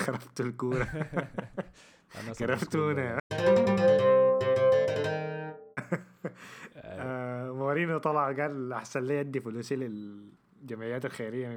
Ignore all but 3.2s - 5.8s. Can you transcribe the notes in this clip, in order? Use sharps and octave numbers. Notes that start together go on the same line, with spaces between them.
D#3
F3
G3
A#3
G3
F3
D3
C3
C3
C3
D3
D#3
D3
D#3